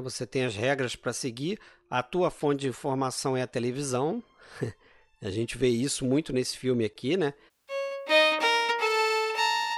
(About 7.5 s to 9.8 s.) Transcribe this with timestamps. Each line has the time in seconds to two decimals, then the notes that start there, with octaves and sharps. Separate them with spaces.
7.69 C#5
8.07 D#4 D#5
8.40 A#4
8.79 A4 A5
9.36 A5 A#5